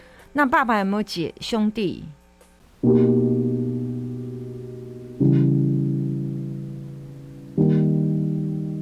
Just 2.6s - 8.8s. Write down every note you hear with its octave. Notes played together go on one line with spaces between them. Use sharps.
B2 A#3 D#4 G4
C#3 E3 G3
D#3 G3 A#3 D#4